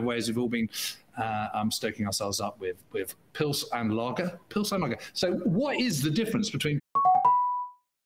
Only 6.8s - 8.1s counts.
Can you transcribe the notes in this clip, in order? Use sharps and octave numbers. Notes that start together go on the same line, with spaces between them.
C#6
F#5
G5
B5